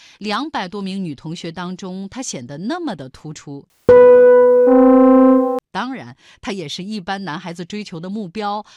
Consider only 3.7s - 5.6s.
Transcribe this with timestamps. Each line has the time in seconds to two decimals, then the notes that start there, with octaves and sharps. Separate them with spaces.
3.89 B4
4.68 C4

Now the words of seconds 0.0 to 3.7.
两百多名女同学当中，她显得那么的突出。